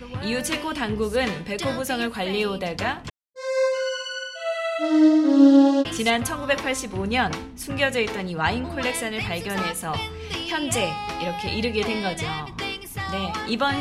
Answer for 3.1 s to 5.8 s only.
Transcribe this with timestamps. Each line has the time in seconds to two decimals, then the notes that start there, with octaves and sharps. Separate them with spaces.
3.34 C5
3.70 F#6
4.34 E5
4.78 D#4
5.21 C#4